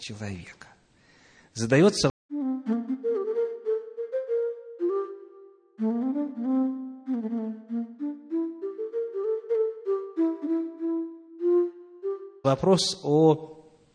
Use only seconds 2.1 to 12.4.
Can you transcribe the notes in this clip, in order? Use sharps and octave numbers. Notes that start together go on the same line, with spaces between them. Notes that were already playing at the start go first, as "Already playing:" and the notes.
D4
C4
A3
A#3
C4
A#4
G4
A4
A#4
A4
A#4
C5
A#4
F4
G4
A3
A#3
C4
D4
A#3
C4
C4
A#3
A3
A#3
A3
A#3
D4
E4
G4
A4
A#4
G4
A4
A#4
A4
G4
E4
D4
E4
E4
F4
G4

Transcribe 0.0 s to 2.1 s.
человека. Задается